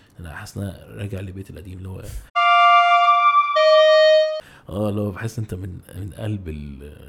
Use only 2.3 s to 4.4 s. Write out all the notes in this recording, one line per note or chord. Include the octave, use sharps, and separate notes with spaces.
F5 D6
D#5